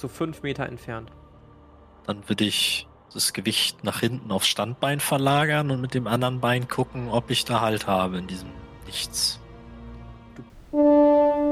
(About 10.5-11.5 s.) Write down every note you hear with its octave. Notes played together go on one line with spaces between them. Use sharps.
D4